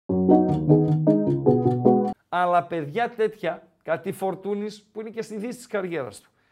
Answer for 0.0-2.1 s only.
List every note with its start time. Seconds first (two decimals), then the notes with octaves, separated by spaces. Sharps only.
0.09 F#2
0.29 F#3 B3 D#4 F#4
0.48 D#2
0.67 D#3 B3 D#4 G#4
0.87 D#3
1.07 G#3 D#4
1.26 C#2
1.46 B2 B3 G#4
1.65 B2
1.85 G#3 B3 F#4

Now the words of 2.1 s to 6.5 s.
Αλλά παιδιά τέτοια, κάτι Φορτούνης που είναι και στη δύση της καριέρας του.